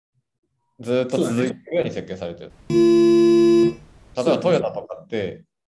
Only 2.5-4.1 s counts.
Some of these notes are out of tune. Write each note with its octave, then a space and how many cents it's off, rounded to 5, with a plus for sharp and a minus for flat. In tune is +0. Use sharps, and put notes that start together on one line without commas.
D#3 -5 A3 +40 F4 -35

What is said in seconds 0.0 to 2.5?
うずーっと続いていくように設計されてる。